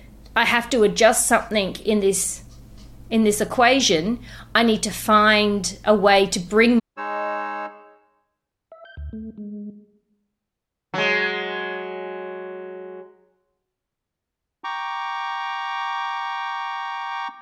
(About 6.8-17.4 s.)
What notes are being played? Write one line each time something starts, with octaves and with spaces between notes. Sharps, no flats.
G#3 D#4 C#5 E6
E5
G6
D2
A3
G#3
F#3 G#3
G5 A#5 C#6 D6